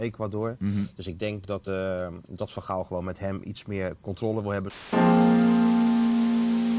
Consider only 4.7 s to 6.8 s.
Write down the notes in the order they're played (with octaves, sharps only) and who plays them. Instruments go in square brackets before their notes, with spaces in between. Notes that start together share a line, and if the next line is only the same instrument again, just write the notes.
[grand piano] F3 G#3 C4 [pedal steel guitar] A#3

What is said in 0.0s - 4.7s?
Ecuador. Mhm. Dus ik denk dat, dat Van Gaal gewoon met hem iets meer controle wil hebben.